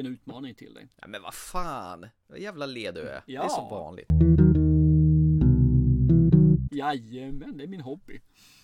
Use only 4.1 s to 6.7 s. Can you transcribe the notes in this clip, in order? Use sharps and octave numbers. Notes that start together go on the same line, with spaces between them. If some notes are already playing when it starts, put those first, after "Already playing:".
Already playing: D#2
E3
D#3 F#3
D#3
C2 B2
E3
D#3 F#3